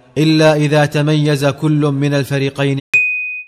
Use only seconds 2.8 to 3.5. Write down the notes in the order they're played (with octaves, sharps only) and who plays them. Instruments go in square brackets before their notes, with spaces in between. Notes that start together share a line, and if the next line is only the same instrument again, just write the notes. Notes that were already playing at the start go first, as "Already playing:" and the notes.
[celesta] D#7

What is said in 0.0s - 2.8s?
إلا إذا تميز كل من الفريقين